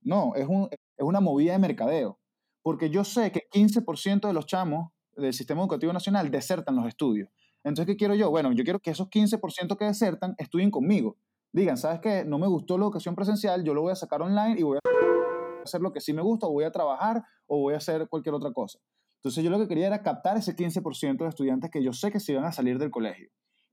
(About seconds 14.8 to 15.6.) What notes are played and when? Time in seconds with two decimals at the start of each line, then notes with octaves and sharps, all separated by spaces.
14.85 B4
14.93 A4
15.02 F4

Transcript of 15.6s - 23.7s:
hacer lo que sí me gusta, o voy a trabajar, o voy a hacer cualquier otra cosa. Entonces yo lo que quería era captar ese 15% de estudiantes que yo sé que se iban a salir del colegio.